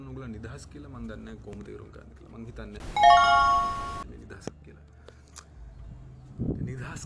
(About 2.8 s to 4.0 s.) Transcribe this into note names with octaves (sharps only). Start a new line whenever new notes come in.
G#5
F5
C#6
F6
C#6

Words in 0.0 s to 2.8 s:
නොගල නිදහස් කියලා මන්දන්න කොම තේරුම් ගන්න කියලා. මං හිතන්න